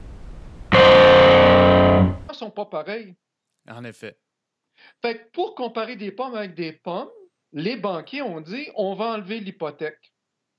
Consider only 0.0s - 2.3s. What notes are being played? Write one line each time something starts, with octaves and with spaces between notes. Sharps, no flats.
F#2 C5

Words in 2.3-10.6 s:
ne sont pas pareils. En effet. Fait que pour comparer des pommes avec des pommes, les banquiers ont dit on va enlever l'hypothèque.